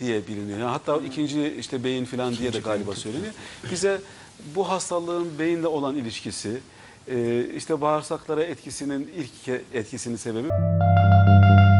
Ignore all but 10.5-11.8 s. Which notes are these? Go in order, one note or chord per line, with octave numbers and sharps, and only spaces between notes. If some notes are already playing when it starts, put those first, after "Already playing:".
Already playing: G2 D5 E5
E3
G2 F5
F5
G2
F5
G2 F5
F5
G2
F5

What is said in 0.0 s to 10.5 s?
diye biliniyor. Yani hatta ikinci işte beyin falan diye de galiba söyleniyor. Bize bu hastalığın beyinle olan ilişkisi, e, işte bağırsaklara etkisinin ilk etkisinin sebebi